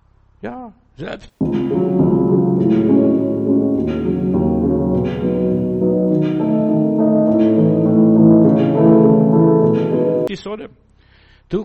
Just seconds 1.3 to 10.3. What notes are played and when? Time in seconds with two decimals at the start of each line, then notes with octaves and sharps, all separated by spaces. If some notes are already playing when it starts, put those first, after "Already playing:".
1.41 C#2
1.71 C#3 F#3
1.99 C#2
2.29 C#3 F#3
2.58 A2
2.87 G#3 C#4 F#4
3.17 A2
3.46 G#3 C#4 F#4
3.76 D#2
4.05 C#3 F#3
4.34 D#2
4.63 C#3 F#3
4.93 B2
5.22 F#3 B3 D#4
5.51 B2
5.81 F#3 B3 D#4
6.10 D#3
6.40 A3 D#4 A4
6.69 D#3
6.98 A3 D#4 A4
7.27 A2
7.57 E3 A3 D#4
7.85 A2
8.15 E3 A3 D#4
8.44 C#3
8.74 E3 A3 E4 A4
9.03 C#3
9.33 E3 A3 E4 A4
9.62 B2
9.91 G#3 B3 D#4 F#4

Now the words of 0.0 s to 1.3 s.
Ja, selbst